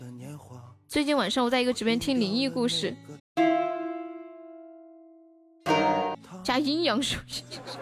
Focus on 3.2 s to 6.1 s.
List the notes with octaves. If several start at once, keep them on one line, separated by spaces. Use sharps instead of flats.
E4 F4
G2 F#3 D#4 A#4